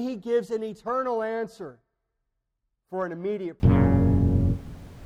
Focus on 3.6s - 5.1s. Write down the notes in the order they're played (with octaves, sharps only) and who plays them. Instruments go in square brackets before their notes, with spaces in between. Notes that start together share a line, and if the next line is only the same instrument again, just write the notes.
[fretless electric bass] E1 F#2 A#2 C#3